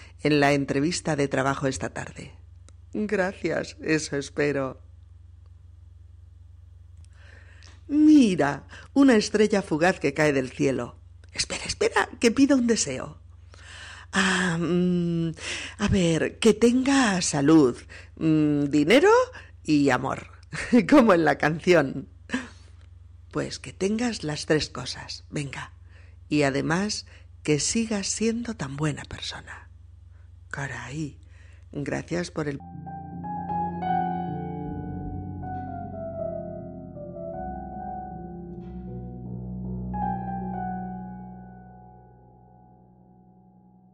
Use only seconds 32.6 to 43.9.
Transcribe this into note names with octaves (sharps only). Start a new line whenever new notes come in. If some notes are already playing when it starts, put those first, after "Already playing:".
Already playing: F2 G5
D3
G5
F2
G#5
G5
F3 G#5
F#5
F2 G5
D3
F#1
F#1
C3 F#5
F5
G#3
E5
E5
F3 D#5
C3
F3 D5
E5
C2 F#5
G5
G#3 F#5
G5
F#5
F3
B1
B2
B1
B1
G#5
B1 G5
G5
F#3
F#5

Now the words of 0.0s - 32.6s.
en la entrevista de trabajo esta tarde. Gracias, eso espero. Mira, una estrella fugaz que cae del cielo. Espera, espera, que pido un deseo. Ah, mm, a ver, que tenga salud, mm, dinero y amor, como en la canción. Pues que tengas las tres cosas, venga. Y además que sigas siendo tan buena persona. Caray, gracias por el